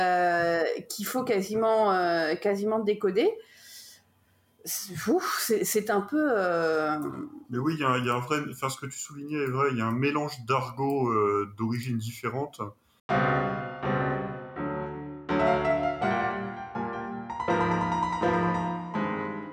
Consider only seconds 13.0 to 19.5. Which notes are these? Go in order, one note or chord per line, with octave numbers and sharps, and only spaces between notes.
C#2 B2 G3 C4 F5
C#2 B2 G3 C4
D2 D3 F#3
D2 D3 F#3
E5
F5
E5
F5
A#2 G3 A#3 F#5
G5
F#5
G5
A#2 G3 A#3 G#5
G5
A#5
B5
G#2 F3 A#3 A#5
B5
A#5
B5
A#5
B5
A#5
G#2 F3 A#3 B5
A#5
B5
A#5
G2 D#3 G#3 C4 B5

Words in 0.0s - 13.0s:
qu'il faut quasiment, quasiment décoder. C'est un peu. euh, Mais oui, il y a, un- il y a un vrai, enfin ce que tu soulignais est vrai, il y a un mélange d'argot euh, d'origine différente.